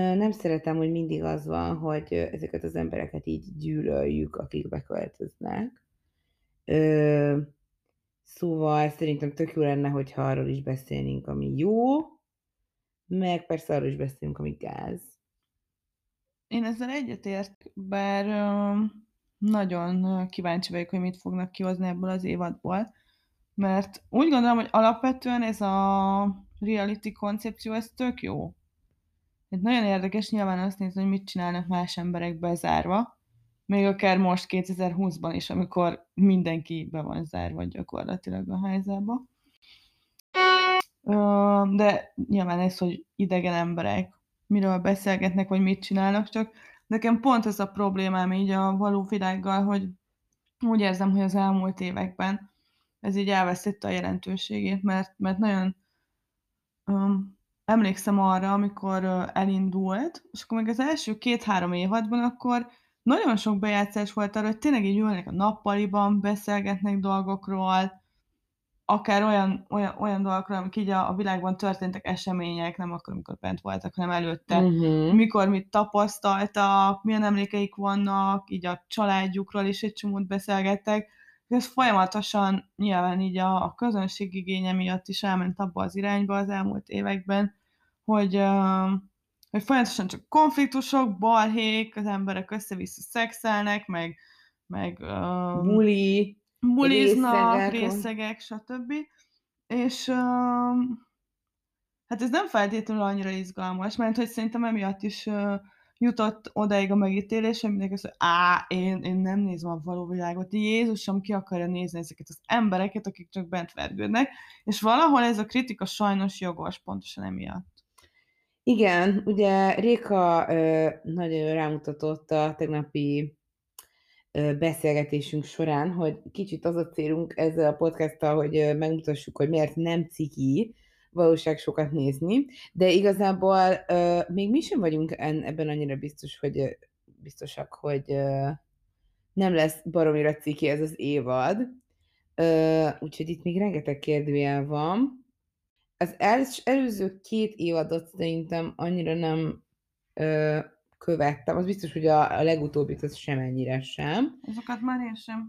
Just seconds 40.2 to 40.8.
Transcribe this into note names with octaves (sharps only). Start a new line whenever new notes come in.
F#4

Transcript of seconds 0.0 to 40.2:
nem szeretem, hogy mindig az van, hogy ezeket az embereket így gyűlöljük, akik beköltöznek. Szóval szerintem tök jó lenne, hogyha arról is beszélnénk, ami jó, meg persze arról is beszélünk, ami gáz. Én ezzel egyetért, bár nagyon kíváncsi vagyok, hogy mit fognak kihozni ebből az évadból, mert úgy gondolom, hogy alapvetően ez a reality koncepció, ez tök jó. Ez nagyon érdekes nyilván azt nézni, hogy mit csinálnak más emberek bezárva, még akár most 2020-ban is, amikor mindenki be van zárva gyakorlatilag a házába.